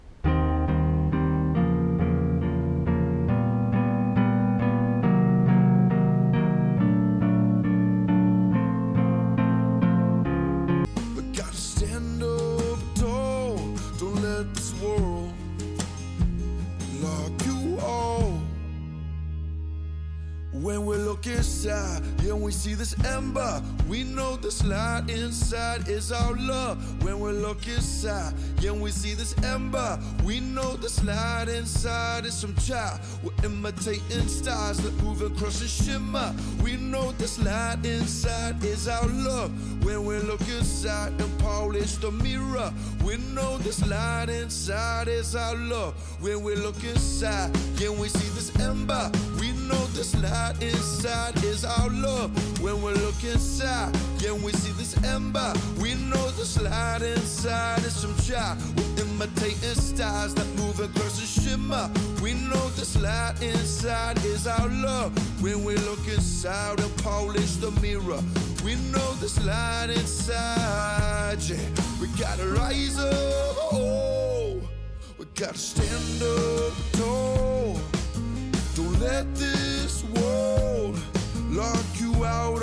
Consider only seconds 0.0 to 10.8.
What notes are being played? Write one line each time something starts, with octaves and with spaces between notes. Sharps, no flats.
D#2 D#3 G3 C4
D#2 D#3 G3 C4
D#2 D#3 G3 C4
E2 C#3 F3 A#3
E2 C#3 F3 A#3
E2 C#3 F3 A#3
E2 C#3 F3 A#3
A#2 G3 B3
A#2 G3 B3
A#2 G3 B3
A#2 G3 B3
C3 D#3 F#3 A#3
C3 D#3 F#3 A#3
C3 D#3 F#3 A#3
C3 D#3 F#3 A#3
A#2 F#3 A3 D4
A#2 F#3 A3 D4
A#2 F#3 A3 D4
A#2 F#3 A3 D4
A#2 F3 A3 C4
A#2 F3 A3 C4
A#2 F3 A3 C4
A#2 F3 A3 C4
C#2 C#3 F3
C#3 F3